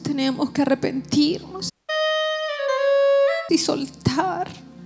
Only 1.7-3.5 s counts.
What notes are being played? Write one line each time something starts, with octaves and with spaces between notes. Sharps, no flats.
D#5
D5
C#5
C5
C#5
E5